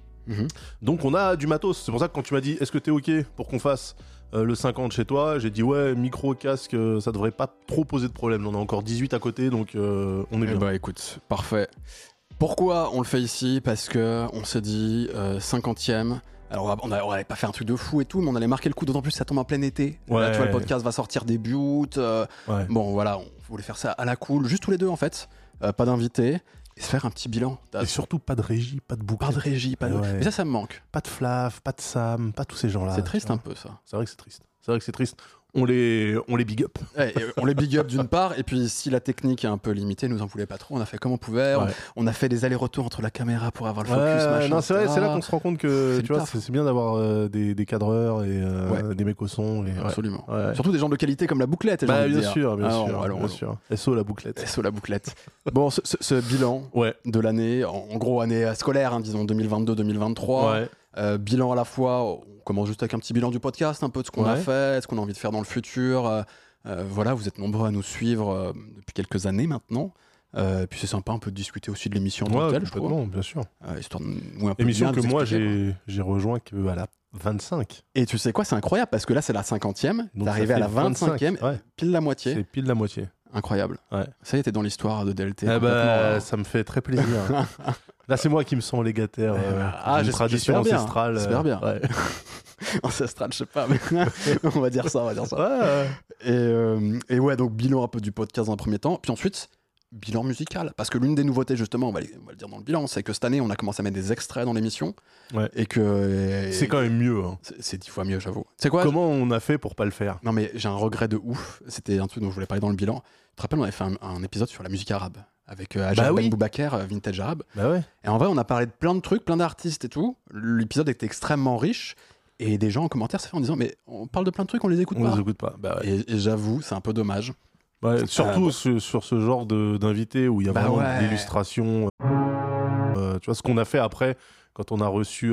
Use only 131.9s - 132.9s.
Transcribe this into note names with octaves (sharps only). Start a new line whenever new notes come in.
A2 C#3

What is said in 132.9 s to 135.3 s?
euh, tu vois, ce qu'on a fait après, quand on a reçu.